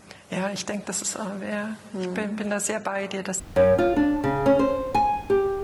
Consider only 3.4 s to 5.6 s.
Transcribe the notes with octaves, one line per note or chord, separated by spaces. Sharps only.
F#2
F4
D4
C#3
C#4
C5
G#5
G4